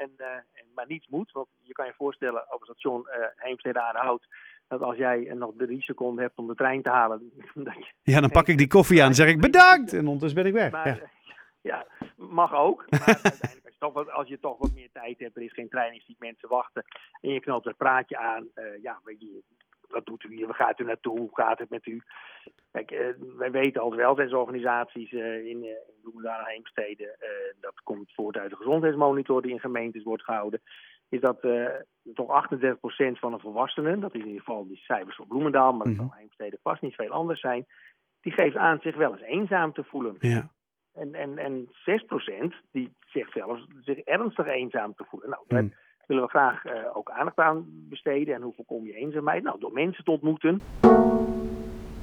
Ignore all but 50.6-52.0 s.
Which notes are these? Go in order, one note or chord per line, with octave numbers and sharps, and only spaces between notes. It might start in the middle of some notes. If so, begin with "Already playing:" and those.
A3 A#3 F#4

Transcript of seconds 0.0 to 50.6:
en, maar niets moet. Want kan je voorstellen op het station uh, Heemstede Aardehout... dat als jij nog drie seconden hebt om de trein te halen... Dat je ja, dan pak ik die koffie aan en zeg ik bedankt. En ondertussen ben ik weg. Maar, ja. ja. mag ook. Maar uiteindelijk als je, toch wat, als je toch wat meer tijd hebt... er is geen trein, je ziet mensen wachten... en je knalt een praatje aan... Uh, ja, weet je, wat doet u hier? Waar gaat u naartoe? Hoe gaat het met u? Kijk, uh, wij weten als welzijnsorganisaties uh, in, uh, in Bloemendaal en Heemstede, dat komt voort uit de gezondheidsmonitor die in gemeentes wordt gehouden, is dat toch 38% van de volwassenen, dat is in ieder geval die cijfers voor Bloemendaal, maar dat mm -hmm. zal Heemstede vast niet veel anders zijn, die geeft aan zich wel eens eenzaam te voelen. Ja. En, en, en 6% die zegt zelfs zich ernstig eenzaam te voelen. Nou, mm willen we graag uh, ook aandacht aan besteden. En hoe voorkom je eenzaamheid? Nou, door mensen te ontmoeten.